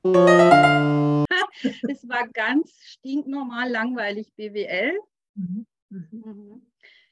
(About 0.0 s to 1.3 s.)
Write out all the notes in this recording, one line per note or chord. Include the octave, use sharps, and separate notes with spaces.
F#3
F3 C#5
D#5
E5
D3 F5
F5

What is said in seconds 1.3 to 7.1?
es war ganz stinknormal, langweilig BWL. Mhm. Mhm. mhm